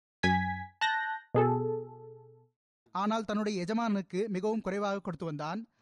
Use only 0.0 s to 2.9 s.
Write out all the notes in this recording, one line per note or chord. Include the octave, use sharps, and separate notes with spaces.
F#2 G#5 G#6 B6
A5 F#6 G6 A#6
B2 G#4 A4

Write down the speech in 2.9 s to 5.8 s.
ஆனால் தன்னுடைய எஜமானுக்கு மிகவும் குறைவாக கொடுத்து வந்தான்.